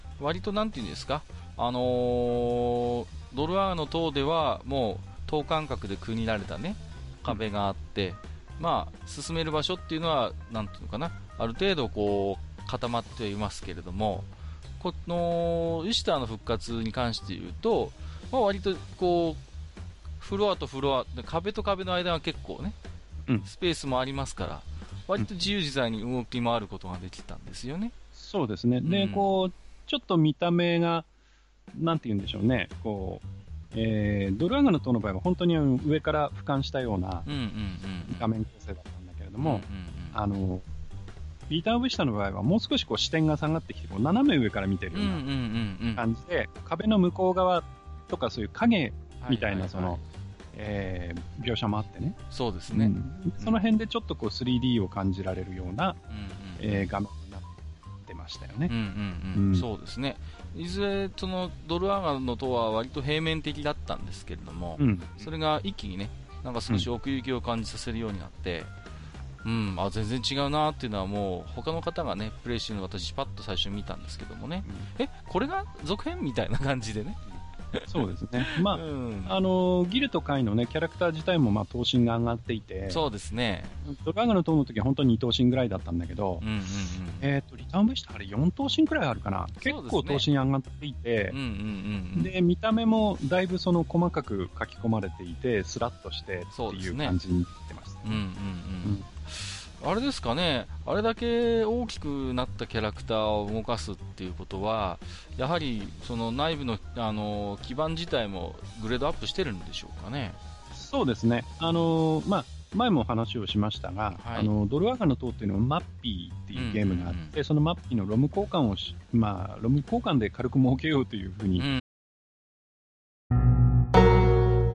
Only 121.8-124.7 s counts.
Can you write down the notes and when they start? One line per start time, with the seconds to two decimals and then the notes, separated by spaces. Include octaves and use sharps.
123.31 A#1 B2
123.94 A#1 F#3 A#4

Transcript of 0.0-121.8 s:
割となんていうんですか、あのー、ドルアーの塔ではもう等間隔で区切られたね、壁があって、まあ、進める場所っていうのは、なんていうのかな、ある程度こう、固まっていますけれども、この、イシターの復活に関して言うと、まあ、割とこう、フロアとフロア、壁と壁の間は結構ね、うん、スペースもありますから、割と自由自在に動き回ることができたんですよね。そうですね。で、うん、こう、ちょっと見た目が、なんて言うんでしょうね、こう、えー、ドルアガの塔の場合は本当に上から俯瞰したような画面構成だったんだけれども、あの、ビーター・オブ・シタの場合はもう少しこう視点が下がってきて、こう斜め上から見てるような感じで、壁の向こう側とかそういう影みたいなその、えー、描写もあってね。そうですね、うん、その辺でちょっとこう 3D を感じられるような、うん うん、えー、画面ましたよね。うんうんうん。そうですね。いずれ、その、ドルアガの塔は割と平面的だったんですけれども、うん、それが一気にね、なんか少し奥行きを感じさせるようになって、うん、あ全然違うなっていうのはもう他の方がねプレイしてるの私パッと最初見たんですけどもね、うん、えこれが続編みたいな感じでね、そうですね。まあ、うん、あの、ギルとカイのね、キャラクター自体もまあ、頭身が上がっていて、そうですね。ドラガの塔の時は本当に2頭身ぐらいだったんだけど、うんうんうん、えっ、ー、と、リターンベストあれ4頭身くらいあるかな？結構頭身上がっていて、で、見た目もだいぶその細かく書き込まれていて、スラッとしてっていう感じになってました、ね。うんうんうん。うんあれですかね、あれだけ大きくなったキャラクターを動かすっていうことは、やはりその内部のあの基盤自体もグレードアップしてるんでしょうかね。そうですね。あのまあ、前も話をしましたが、はい、あのドルアガの塔っていうのはマッピーっていうゲームがあって、うんうん、そのマッピーのロム交換をし、まあ、ロム交換で軽く儲けようというふうに